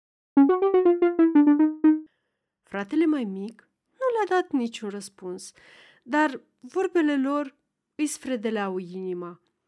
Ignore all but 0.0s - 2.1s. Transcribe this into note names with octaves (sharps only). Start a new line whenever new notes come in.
C#4
F#4
G4
F#4
F4
F4
E4
D4
D4
D#4
D#4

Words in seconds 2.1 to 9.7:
Fratele mai mic nu le-a dat niciun răspuns, dar vorbele lor îi sfredeleau inima.